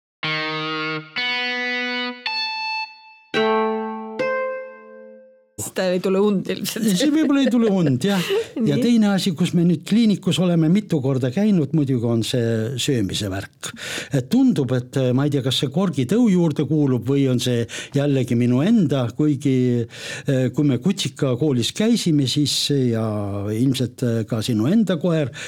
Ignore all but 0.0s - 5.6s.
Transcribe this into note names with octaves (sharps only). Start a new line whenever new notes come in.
D#3
B3
A5
A3 E5 G5
C5